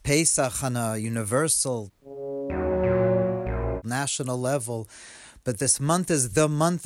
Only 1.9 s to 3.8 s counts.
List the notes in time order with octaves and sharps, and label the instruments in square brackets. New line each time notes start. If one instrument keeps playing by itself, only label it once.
[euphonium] C#3
[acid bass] D#2 [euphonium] F#3
[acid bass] A#2
[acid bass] A#1 [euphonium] F#2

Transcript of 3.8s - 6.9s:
national level, but this month is the month